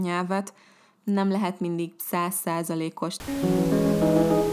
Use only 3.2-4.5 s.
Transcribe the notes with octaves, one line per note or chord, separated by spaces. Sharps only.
C#4
E3 F#3
E3
G#3 C#4
G#3
E3 D#4
E3
D#4 G#4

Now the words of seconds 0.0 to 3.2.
nyelvet, nem lehet mindig százszázalékos